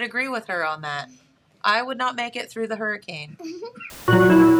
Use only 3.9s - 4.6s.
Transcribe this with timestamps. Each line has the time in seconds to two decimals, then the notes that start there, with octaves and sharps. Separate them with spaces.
4.08 A#2 F#3 F#4
4.30 E4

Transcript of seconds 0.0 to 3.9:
agree with her on that. I would not make it through the hurricane.